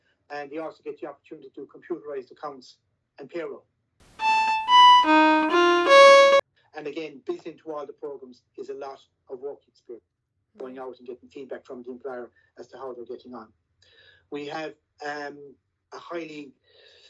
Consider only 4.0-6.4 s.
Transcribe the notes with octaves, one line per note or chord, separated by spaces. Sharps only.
A5
B5
D#4
F4
C#5